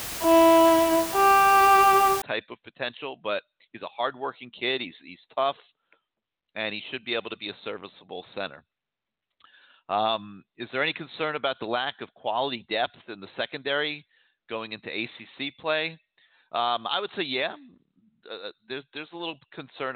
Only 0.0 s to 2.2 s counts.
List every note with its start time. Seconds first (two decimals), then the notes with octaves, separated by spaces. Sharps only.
0.23 E4
1.16 G4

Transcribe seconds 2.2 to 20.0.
type of potential, but he's a hardworking kid. He's he's tough, and he should be able to be a serviceable center. Um, is there any concern about the lack of quality depth in the secondary going into ACC play? Um, I would say yeah. Uh, there's there's a little concern